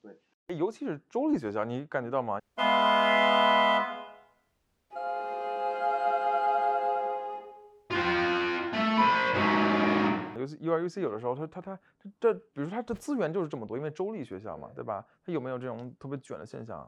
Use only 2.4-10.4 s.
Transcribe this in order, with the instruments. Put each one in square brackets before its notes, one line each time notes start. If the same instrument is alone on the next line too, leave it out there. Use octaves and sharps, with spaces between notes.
[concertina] G#3 B3 B4 E5 F5 C6
[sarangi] G#4 [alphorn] C5 [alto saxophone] F5
[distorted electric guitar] F4 G5
A3
C5 B5
G#2 F#3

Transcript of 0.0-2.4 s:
尤其是州立学校，你感觉到吗？